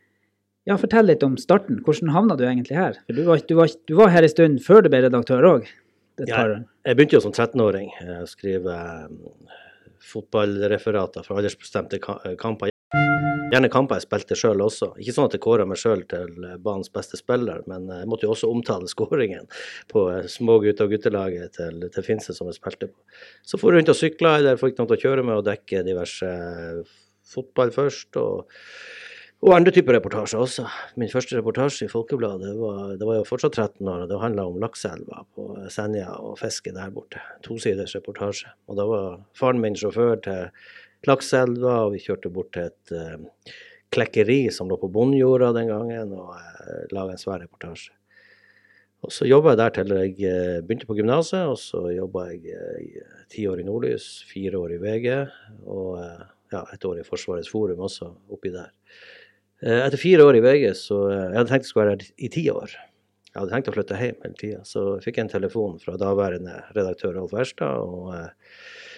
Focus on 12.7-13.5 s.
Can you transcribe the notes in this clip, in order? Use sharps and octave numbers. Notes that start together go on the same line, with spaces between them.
D3 F5
D3